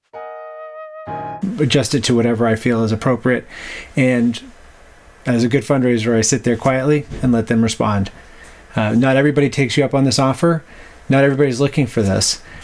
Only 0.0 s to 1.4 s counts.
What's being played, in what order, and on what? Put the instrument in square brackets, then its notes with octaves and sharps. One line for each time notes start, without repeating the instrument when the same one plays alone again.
[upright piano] A#4 F#5 G#5 [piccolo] D#5
[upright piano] A#1 F#2 D#3 [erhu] G#5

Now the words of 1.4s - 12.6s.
adjust it to whatever I feel is appropriate. And as a good fundraiser, I sit there quietly and let them respond. Uh, not everybody takes you up on this offer. Not everybody's looking for this,